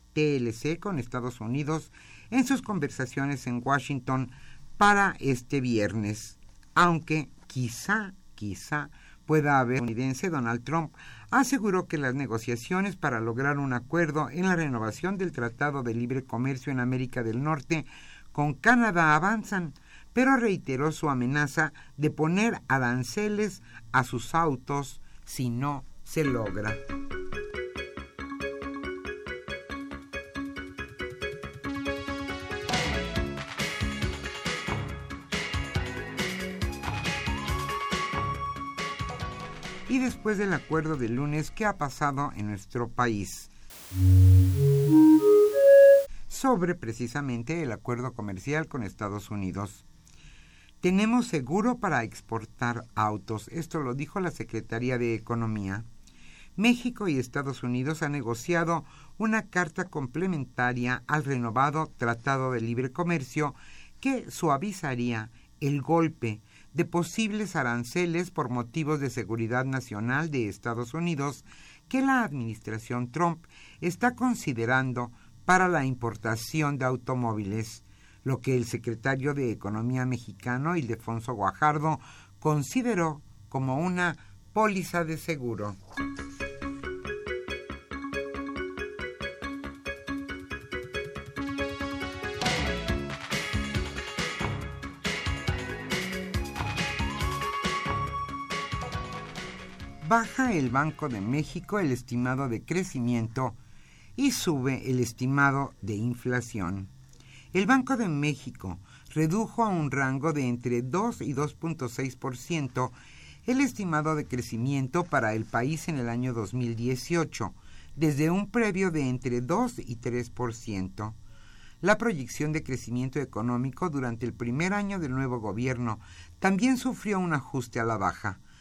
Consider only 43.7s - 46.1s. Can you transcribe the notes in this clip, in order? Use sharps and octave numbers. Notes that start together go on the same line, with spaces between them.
F#2
C#3
D#4
G#4
C#5